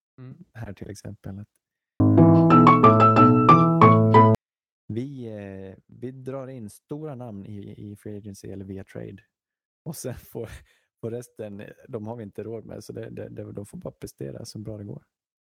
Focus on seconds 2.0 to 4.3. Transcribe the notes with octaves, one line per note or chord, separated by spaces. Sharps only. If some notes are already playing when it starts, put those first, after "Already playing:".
Already playing: G#1
E3
B1 E6
C#6
A2 D6
E6
B1 E6
E3 D6
A2 C#6
A2 B5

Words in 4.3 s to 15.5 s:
vi, eh, vi drar in stora namn i, i Free Agency eller via trade. Och sen får, får resten, de har vi inte råd med. Så det, det, det, de får bara prestera så bra det går.